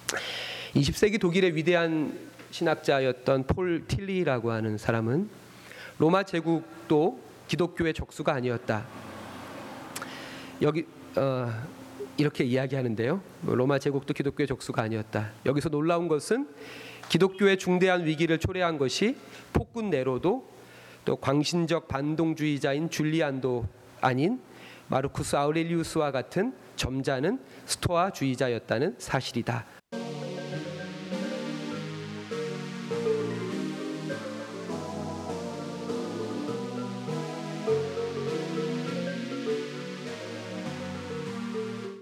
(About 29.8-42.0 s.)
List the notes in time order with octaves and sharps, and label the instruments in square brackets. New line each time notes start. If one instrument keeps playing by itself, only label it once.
[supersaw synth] D3 F#3 A#3 [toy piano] C#5
[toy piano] C5
C#5
[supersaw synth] G2 D#3 F#3 [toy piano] C#5
[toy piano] C5
C#5
[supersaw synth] D#3 G3 A#3 D4 [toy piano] C5
[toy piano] C#5
C5
[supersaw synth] G#2 D#3 G#3 [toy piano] B4
[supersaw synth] D3 F#3 A#3 [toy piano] A#4
[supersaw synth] A#2 F3 A#3 D4 [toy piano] A#4
[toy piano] A4
G#4
F4
F#4
[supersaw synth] D#3 G3 C4 D#4 [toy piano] G4
[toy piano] G#4
[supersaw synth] A2 F3 A3 D4 [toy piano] C#5
[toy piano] C5
C#5
G4
[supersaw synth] F#2 D#3 G#3 B3 E4 [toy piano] G#4
[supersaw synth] F#2 D3 F3 A#3 D4 [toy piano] A#4
[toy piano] B4
[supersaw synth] A2 F3 G#3 B3 D4 [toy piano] A#4
[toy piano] A4
[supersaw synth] B2 G3 B3 [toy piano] A#4
[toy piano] B4
[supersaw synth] D#3 G#3 B3 E4 [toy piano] A#4
[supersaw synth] F#2 C#3 F#3 A#3 [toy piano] A4
[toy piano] A#4
G#4
[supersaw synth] D#3 F#3 B3 E4 [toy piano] A#4
[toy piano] A#4
[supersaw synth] C3 F3 A#3 C#4 [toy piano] B4
[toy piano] C5
C#5
B4
[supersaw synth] D3 F#3 B3 [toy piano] A4
[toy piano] B4
[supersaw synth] A2 F#3 A#3 D#4 [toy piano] A#4
[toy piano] C5
C#5
C5
[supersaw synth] F#2 D3 F#3 B3 [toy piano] C5
[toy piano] C5
B4
A#4
[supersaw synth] A#2 G3 A#3
[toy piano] A4
G4